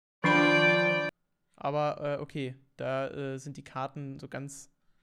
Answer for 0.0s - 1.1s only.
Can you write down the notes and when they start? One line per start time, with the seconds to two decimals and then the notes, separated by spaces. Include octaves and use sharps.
0.24 D#3 F3 D4 D5 G5 B5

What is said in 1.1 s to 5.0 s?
Aber äh, okay, da äh, sind die Karten so ganz